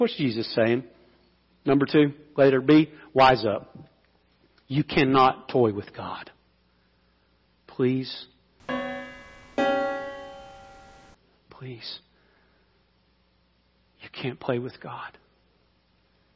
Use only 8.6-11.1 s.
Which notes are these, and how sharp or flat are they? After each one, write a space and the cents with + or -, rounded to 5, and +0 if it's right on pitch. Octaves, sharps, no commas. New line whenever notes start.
B3 +40 C#5 +0
C#4 +0 G4 +0